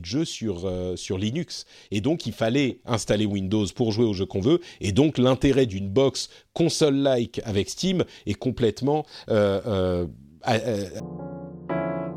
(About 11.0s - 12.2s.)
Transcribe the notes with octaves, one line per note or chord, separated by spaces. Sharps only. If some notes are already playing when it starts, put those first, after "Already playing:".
Already playing: E2 D3 F3
C#4
E2 D3 F3 C#4 E4